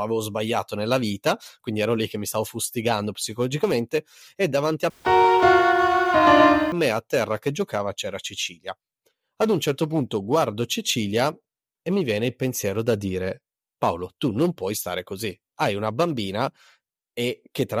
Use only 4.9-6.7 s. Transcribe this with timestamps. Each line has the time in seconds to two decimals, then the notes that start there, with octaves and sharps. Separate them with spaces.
5.06 F#4 A#4
5.43 F4 F#4
5.78 F#4
6.14 D#4 F4
6.27 D4
6.38 D#4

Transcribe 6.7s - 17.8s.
me a terra che giocava c'era Cecilia. Ad un certo punto guardo Cecilia e mi viene il pensiero da dire Paolo, tu non puoi stare così. Hai una bambina e che tra